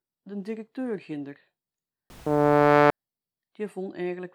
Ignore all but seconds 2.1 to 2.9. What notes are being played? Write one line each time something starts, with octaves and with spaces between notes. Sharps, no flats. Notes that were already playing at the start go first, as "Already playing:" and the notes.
D3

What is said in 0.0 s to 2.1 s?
de directeur ginder,